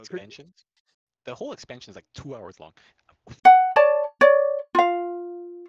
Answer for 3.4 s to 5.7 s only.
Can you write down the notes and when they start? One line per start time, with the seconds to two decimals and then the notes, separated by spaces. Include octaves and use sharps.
3.45 F#5
3.76 C#5 D5 A5
4.21 C#5 D5
4.75 F4 F5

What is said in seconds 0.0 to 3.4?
expansions. The whole expansion is like two hours long.